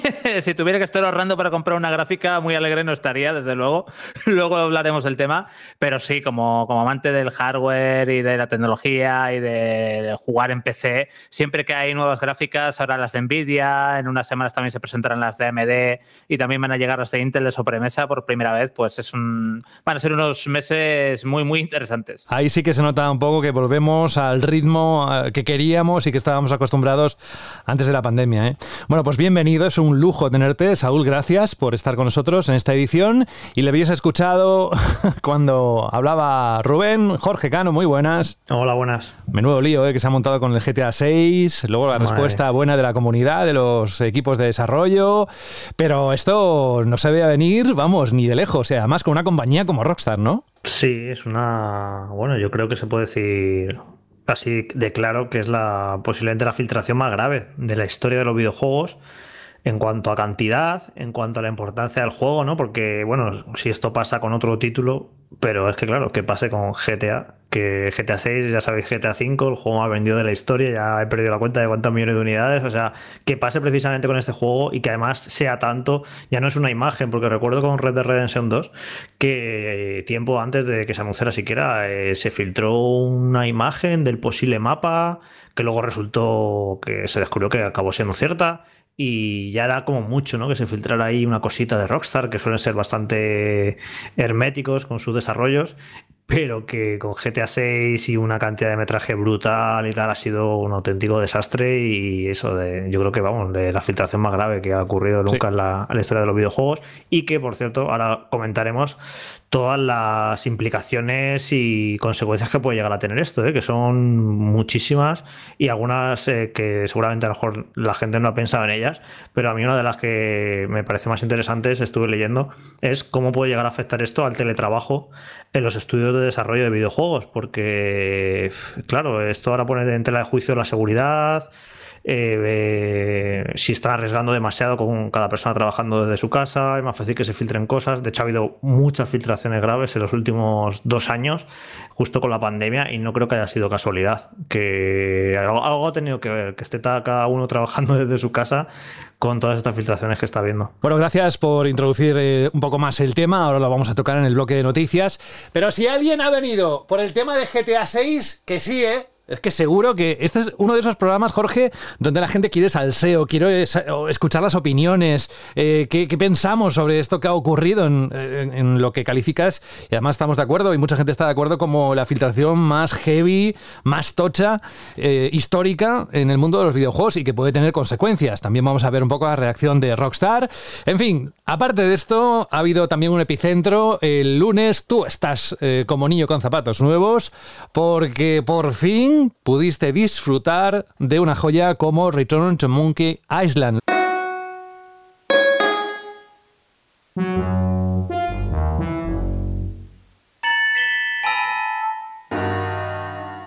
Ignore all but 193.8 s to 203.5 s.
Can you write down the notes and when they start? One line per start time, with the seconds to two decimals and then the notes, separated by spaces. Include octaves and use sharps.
193.88 F#4
195.30 C#5
195.60 G#4
197.17 F#3
197.36 F#2
198.10 F4
198.28 G1
198.50 D#2
198.79 E3
199.05 F#1
200.43 A#5 A6 C#7 F#7
200.74 A6 B6 E7 G7
201.23 G#5 A5 B5 E6 A#6
201.44 A5
202.31 G2 D#3 D#4 F#4 A#4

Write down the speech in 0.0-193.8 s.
si tuviera que estar ahorrando para comprar una gráfica, muy alegre no estaría, desde luego. Luego hablaremos del tema. Pero sí, como, como amante del hardware y de la tecnología y de, jugar en PC, siempre que hay nuevas gráficas, ahora las de Nvidia, en unas semanas también se presentarán las de AMD y también van a llegar las de Intel de sobremesa por primera vez, pues es un, van a ser unos meses muy, muy interesantes. Ahí sí que se nota un poco que volvemos al ritmo eh, que queríamos y que estábamos acostumbrados antes de la pandemia. ¿eh? Bueno, pues bienvenido, es un lujo tenerte. Saúl, gracias por estar con nosotros en esta edición. Y le habías escuchado cuando hablaba Rubén, Jorge Cano, muy buenas. Hola, buenas. Menudo lío ¿eh? que se ha montado con el GTA 6, luego la respuesta buena de la comunidad, de los equipos de desarrollo. Pero esto no se ve a venir, vamos, ni de lejos. O sea, además con una compañía como Rockstar, ¿no? Sí, es una. Bueno, yo creo que se puede decir así de claro que es la posiblemente la filtración más grave de la historia de los videojuegos en cuanto a cantidad, en cuanto a la importancia del juego, ¿no? Porque, bueno, si esto pasa con otro título, pero es que, claro, que pase con GTA, que GTA 6, ya sabéis, GTA 5, el juego más vendido de la historia, ya he perdido la cuenta de cuántos millones de unidades, o sea, que pase precisamente con este juego y que además sea tanto, ya no es una imagen, porque recuerdo con Red Dead Redemption 2 que tiempo antes de que se anunciara siquiera eh, se filtró una imagen del posible mapa que luego resultó que se descubrió que acabó siendo cierta y ya era como mucho, ¿no? Que se filtrara ahí una cosita de Rockstar, que suelen ser bastante herméticos con sus desarrollos, pero que con GTA 6 y una cantidad de metraje brutal y tal ha sido un auténtico desastre y eso de, yo creo que vamos, de la filtración más grave que ha ocurrido nunca en, la, en la historia de los videojuegos y que, por cierto, ahora comentaremos todas las implicaciones y consecuencias que puede llegar a tener esto, ¿eh? que son muchísimas y algunas eh, que seguramente a lo mejor la gente no ha pensado en ellas, pero a mí una de las que me parece más interesantes, estuve leyendo, es cómo puede llegar a afectar esto al teletrabajo en los estudios de desarrollo de videojuegos, porque, claro, esto ahora pone en tela de juicio la seguridad, eh, si está arriesgando demasiado con cada persona trabajando desde su casa, es más fácil que se filtren cosas. De hecho, ha habido muchas filtraciones graves en los últimos dos años, justo con la pandemia, y no creo que haya sido casualidad. Que algo, ha tenido que ver, que esté cada uno trabajando desde su casa con todas estas filtraciones que está viendo. Bueno, gracias por introducir eh, un poco más el tema. Ahora lo vamos a tocar en el bloque de noticias. Pero si alguien ha venido por el tema de GTA 6, que sí, ¿eh? Es que seguro que este es uno de esos programas, Jorge, donde la gente quiere salseo, quiere escuchar las opiniones, eh, qué, pensamos sobre esto que ha ocurrido en, lo que calificas. Y además estamos de acuerdo, y mucha gente está de acuerdo, como la filtración más heavy, más tocha, eh, histórica en el mundo de los videojuegos y que puede tener consecuencias. También vamos a ver un poco la reacción de Rockstar. En fin, aparte de esto, ha habido también un epicentro. El lunes tú estás eh, como niño con zapatos nuevos, porque por fin pudiste disfrutar de una joya como Return to Monkey Island.